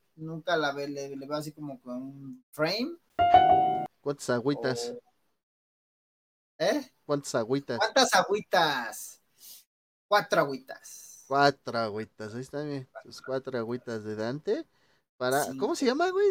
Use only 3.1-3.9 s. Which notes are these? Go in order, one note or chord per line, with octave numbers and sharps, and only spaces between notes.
F5
F#5
F#5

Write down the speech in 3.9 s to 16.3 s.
¿Cuántas agüitas? ¿Eh? ¿Cuántas agüitas? ¿Cuántas agüitas? Cuatro agüitas. Cuatro agüitas, ahí está bien. Sus cuatro agüitas de Dante. Para, ¿cómo se llama, güey?